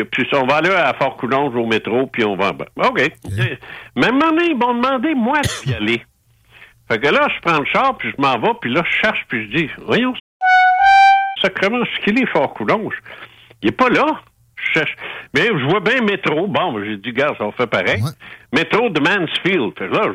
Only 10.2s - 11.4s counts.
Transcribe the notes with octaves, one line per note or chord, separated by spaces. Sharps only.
F#5
G5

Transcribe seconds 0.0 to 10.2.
a plus, on va aller à Fort-Coulonge au métro, puis on va. OK. Même année, ils m'ont demandé, moi, d'y aller. Fait que là, je prends le char, puis je m'en vais, puis là, je cherche, puis je dis Voyons,